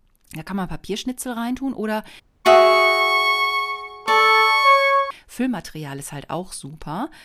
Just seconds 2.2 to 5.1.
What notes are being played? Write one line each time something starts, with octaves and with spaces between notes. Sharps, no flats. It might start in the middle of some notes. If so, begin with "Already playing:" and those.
F#4 G#4 E5 C#6
A4 D5 C#6
C#5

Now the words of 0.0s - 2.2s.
Da kann man Papierschnitzel reintun oder